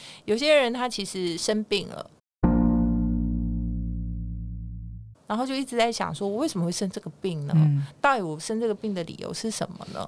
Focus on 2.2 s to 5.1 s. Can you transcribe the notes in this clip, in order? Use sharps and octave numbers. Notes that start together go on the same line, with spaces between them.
A1 F3 A#3 D4